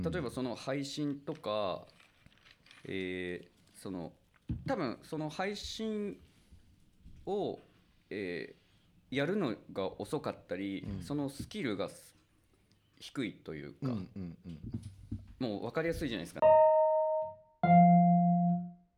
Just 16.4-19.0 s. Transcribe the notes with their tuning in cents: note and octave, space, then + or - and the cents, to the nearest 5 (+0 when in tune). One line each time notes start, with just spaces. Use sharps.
D#5 +10 A#5 -25
F3 +0 F5 +0